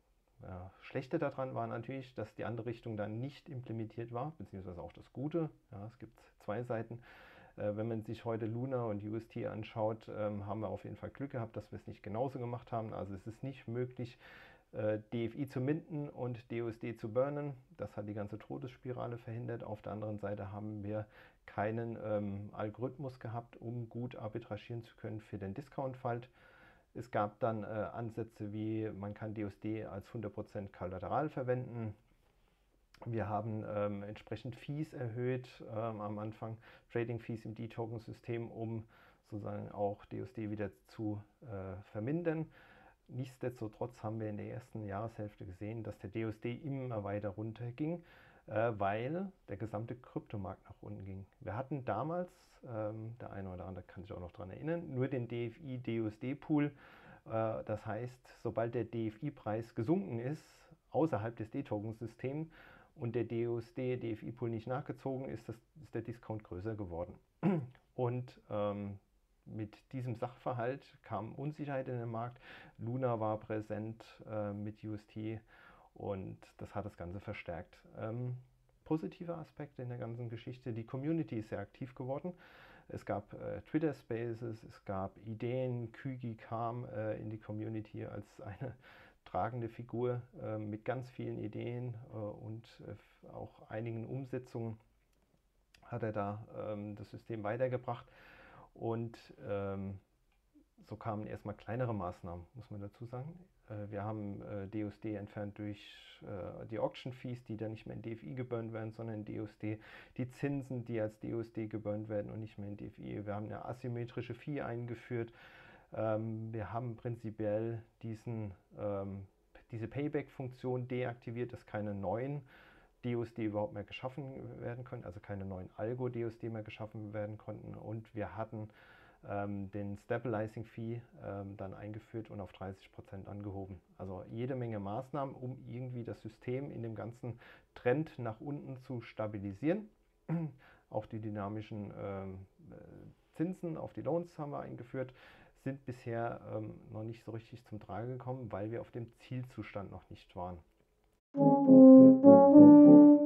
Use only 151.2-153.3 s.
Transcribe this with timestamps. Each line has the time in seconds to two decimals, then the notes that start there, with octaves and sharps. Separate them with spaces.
151.37 D#3 G#3 C4 C#4
151.66 C#3 F3 G#3 C4
151.96 C3 F3 G#3
152.24 A2 F#3 A3 C#4
152.54 A2 E3 G3 D4
152.83 D3 F#3 A3 C4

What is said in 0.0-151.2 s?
ja, Schlechte daran war natürlich, dass die andere Richtung dann nicht implementiert war, beziehungsweise auch das Gute. Ja, es gibt zwei Seiten. Äh, wenn man sich heute Luna und UST anschaut, ähm, haben wir auf jeden Fall Glück gehabt, dass wir es nicht genauso gemacht haben. Also es ist nicht möglich, DFI zu minden und DUSD zu burnen. Das hat die ganze Todesspirale verhindert. Auf der anderen Seite haben wir keinen ähm, Algorithmus gehabt, um gut arbitragieren zu können für den Discount-Falt. Es gab dann äh, Ansätze wie, man kann DUSD als 100% Kollateral verwenden. Wir haben ähm, entsprechend Fees erhöht ähm, am Anfang, Trading Fees im D-Token-System, um sozusagen auch DUSD wieder zu äh, vermindern. Nichtsdestotrotz haben wir in der ersten Jahreshälfte gesehen, dass der DUSD immer weiter runterging, äh, weil der gesamte Kryptomarkt nach unten ging. Wir hatten damals, ähm, der eine oder andere kann sich auch noch daran erinnern, nur den DFI-DUSD-Pool. Äh, das heißt, sobald der DFI-Preis gesunken ist, außerhalb des D-Token-Systems und der DUSD-DFI-Pool nicht nachgezogen ist, das, ist der Discount größer geworden. Und ähm, mit diesem Sachverhalt kam Unsicherheit in den Markt. Luna war präsent äh, mit UST und das hat das Ganze verstärkt. Ähm, positive Aspekte in der ganzen Geschichte. Die Community ist sehr aktiv geworden. Es gab äh, Twitter Spaces, es gab Ideen. Kügi kam äh, in die Community als eine tragende Figur äh, mit ganz vielen Ideen äh, und äh, auch einigen Umsetzungen hat er da ähm, das System weitergebracht. Und ähm, so kamen erstmal kleinere Maßnahmen, muss man dazu sagen. Äh, wir haben äh, DUSD entfernt durch äh, die Auction Fees, die dann nicht mehr in DFI geburnt werden, sondern in DUSD. Die Zinsen, die als DUSD geburnt werden und nicht mehr in DFI. Wir haben eine asymmetrische Fee eingeführt. Ähm, wir haben prinzipiell diesen, ähm, diese Payback-Funktion deaktiviert, dass keine neuen DUSD überhaupt mehr geschaffen werden können, also keine neuen Algo-DUSD mehr geschaffen werden konnten. Und wir hatten ähm, den Stabilizing Fee ähm, dann eingeführt und auf 30% angehoben. Also jede Menge Maßnahmen, um irgendwie das System in dem ganzen Trend nach unten zu stabilisieren. Auch die dynamischen ähm, äh, Zinsen auf die Loans haben wir eingeführt, sind bisher ähm, noch nicht so richtig zum Tragen gekommen, weil wir auf dem Zielzustand noch nicht waren.